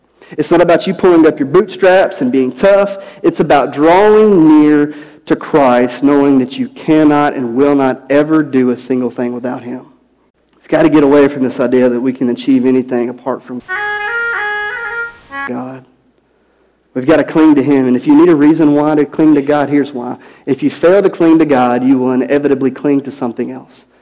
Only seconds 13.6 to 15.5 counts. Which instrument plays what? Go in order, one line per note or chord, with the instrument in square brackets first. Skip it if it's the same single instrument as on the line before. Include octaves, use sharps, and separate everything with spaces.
[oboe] F#4
G#4
G#4
A#4
F#4
G#4
B4
A#4
G#4
A#4
C#4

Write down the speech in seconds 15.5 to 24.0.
God. We've got to cling to Him. And if you need a reason why to cling to God, here's why. If you fail to cling to God, you will inevitably cling to something else,